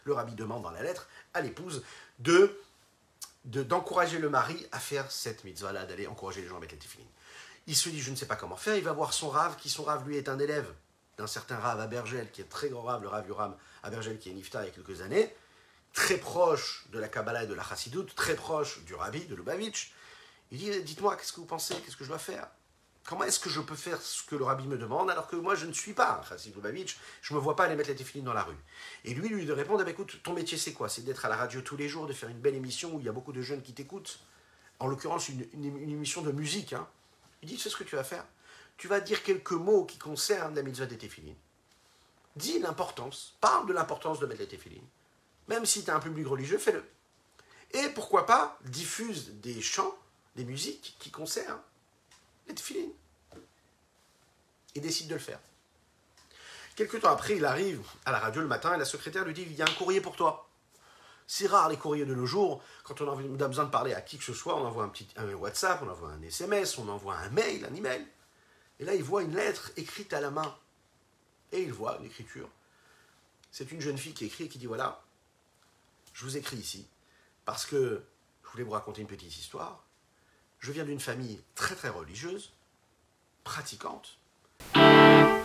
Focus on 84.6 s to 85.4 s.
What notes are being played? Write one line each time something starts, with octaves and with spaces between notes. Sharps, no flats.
D3 A3 E4 G4